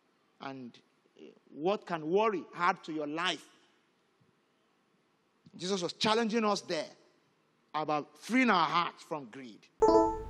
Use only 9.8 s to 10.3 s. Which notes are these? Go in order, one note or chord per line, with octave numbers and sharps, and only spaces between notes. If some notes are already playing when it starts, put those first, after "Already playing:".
A4
E4
A4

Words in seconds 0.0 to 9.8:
And what can worry add to your life? Jesus was challenging us there about freeing our hearts from greed.